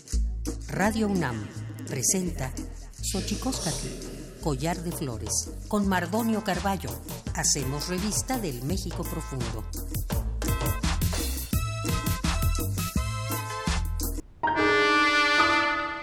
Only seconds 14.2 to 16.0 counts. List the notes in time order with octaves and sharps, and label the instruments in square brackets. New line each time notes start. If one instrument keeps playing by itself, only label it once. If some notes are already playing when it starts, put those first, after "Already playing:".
[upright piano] A#5 G6
[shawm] D4 [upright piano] D#4 G#4
[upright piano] E4 A5 D#6